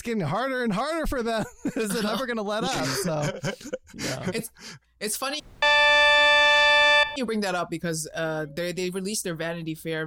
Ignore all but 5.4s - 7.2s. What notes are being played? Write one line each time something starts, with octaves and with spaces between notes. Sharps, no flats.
D5 A5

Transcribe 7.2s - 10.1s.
you bring that up because uh they they released their Vanity Fair